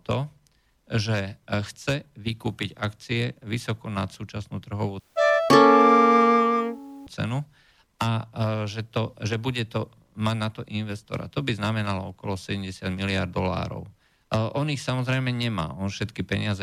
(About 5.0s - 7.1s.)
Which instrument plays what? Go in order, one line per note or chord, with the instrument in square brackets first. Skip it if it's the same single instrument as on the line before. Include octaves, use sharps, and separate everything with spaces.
[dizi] D5 [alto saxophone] E5
[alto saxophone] A#3 [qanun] C#4 A4 [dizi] D6